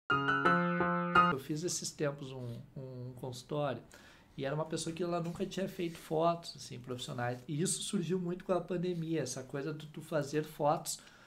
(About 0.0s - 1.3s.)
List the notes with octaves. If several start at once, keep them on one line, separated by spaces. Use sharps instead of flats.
C#3 D#6 F6
E6 F#6
F3 E6 F#6
F3
F3 D#6 F6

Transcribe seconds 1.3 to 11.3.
Eu fiz esses tempos um, um consultório e era uma pessoa que ela nunca tinha feito fotos assim profissionais. E isso surgiu muito com a pandemia, essa coisa de tu fazer fotos